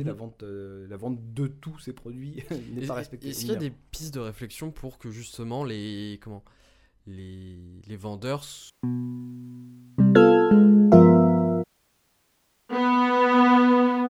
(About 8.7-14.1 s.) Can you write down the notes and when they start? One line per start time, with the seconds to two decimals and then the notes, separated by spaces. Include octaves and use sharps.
8.83 B2
9.98 C3 G3
10.15 B3 F4 A4 E6 F6 G#6
10.51 G#3
10.92 G2 F3 B3 F4 A#4 E5
12.73 B3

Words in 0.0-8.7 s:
La mhm. vente, euh, la vente de tous ces produits n'est pas respectée. Est-ce qu'il y a des pistes de réflexion pour que justement les comment les, les vendeurs